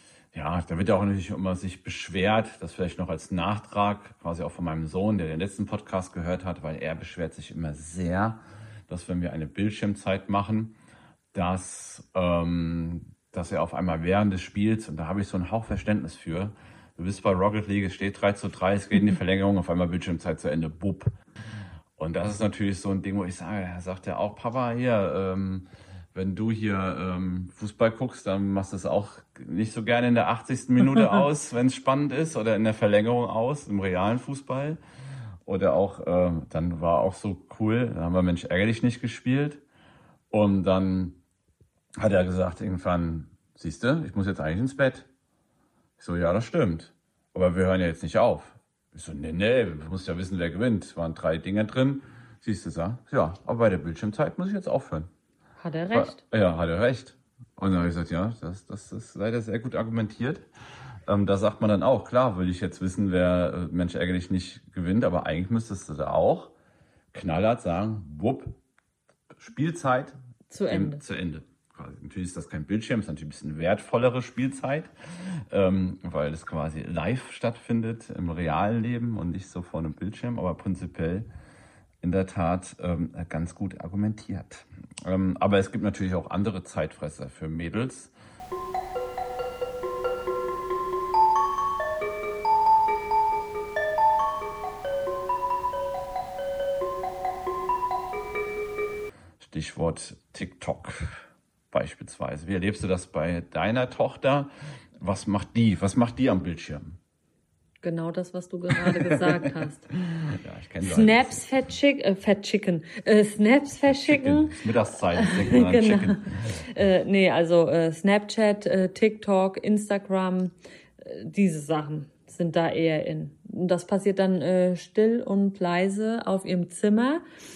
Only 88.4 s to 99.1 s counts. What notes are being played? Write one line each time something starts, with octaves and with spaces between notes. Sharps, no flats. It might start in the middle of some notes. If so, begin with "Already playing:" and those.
Already playing: F#5
F#4
F#5
B4
F#5
B4
B4
F#4
B4
F#4
F#4
F#4
F#4
A5
C#6
C#6
D#5
G#4
G#4
A5
A5
G#4
A5
G#4
G#4
D#5
A5
C#6
G#4
F#5
C#5
F#4
B5
B5
C#5
F#5
F#5
C#5
C#5
F#4
F#5
F#5
F#4
B5
F#5
G#4
G#4
G#4
G#4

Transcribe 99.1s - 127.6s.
Stichwort TikTok beispielsweise. Wie erlebst du das bei deiner Tochter? Was macht die? Was macht die am Bildschirm? Genau das, was du gerade gesagt hast. ja, ich kenne Snaps Fat, Chick, äh, Fat Chicken. Äh, Snaps Fat Chicken. Mittagszeit, genau. Chicken. Äh, nee, also äh, Snapchat, äh, TikTok, Instagram, äh, diese Sachen sind da eher in. Das passiert dann äh, still und leise auf ihrem Zimmer.